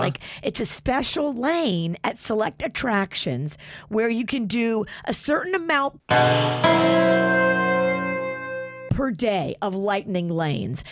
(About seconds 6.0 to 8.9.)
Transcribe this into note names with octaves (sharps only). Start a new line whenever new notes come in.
B2 D3 G#4
F#2 E4 C5